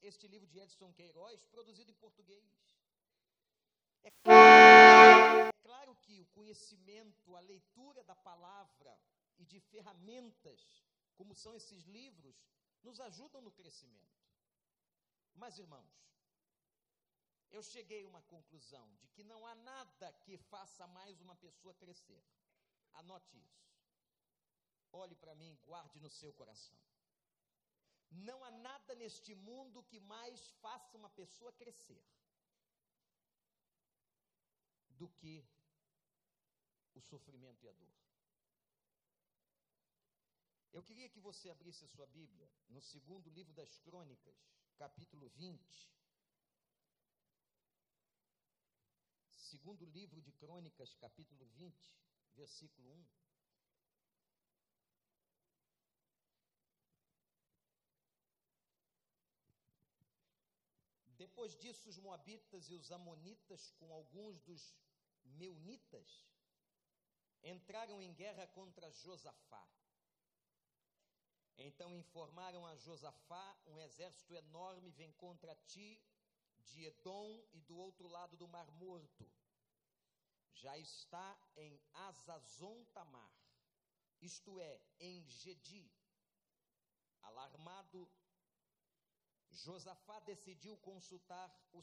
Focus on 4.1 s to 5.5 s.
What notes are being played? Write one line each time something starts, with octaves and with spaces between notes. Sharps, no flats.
A3 F#4 F5